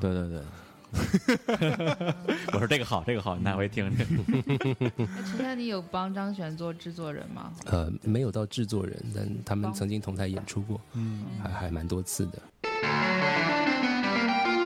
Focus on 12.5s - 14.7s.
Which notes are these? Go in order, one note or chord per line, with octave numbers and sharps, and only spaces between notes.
A4
D2
F#3
D3
E3
D4
C4
B3
G3
A#3
G5
F4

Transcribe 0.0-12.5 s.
对对对，我说这个好，这个好，你拿回听听。哎陈珊妮有帮张悬做制作人吗？呃，没有到制作人，但他们曾经同台演出过，嗯还还蛮多次的。